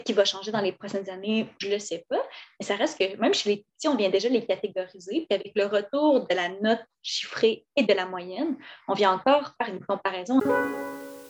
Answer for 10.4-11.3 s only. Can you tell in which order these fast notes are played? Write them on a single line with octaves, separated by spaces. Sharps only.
G#4 C#4 B4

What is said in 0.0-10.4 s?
qui va changer dans les prochaines années? Je ne le sais pas. Mais ça reste que même chez les petits, on vient déjà les catégoriser. Puis avec le retour de la note chiffrée et de la moyenne, on vient encore faire une comparaison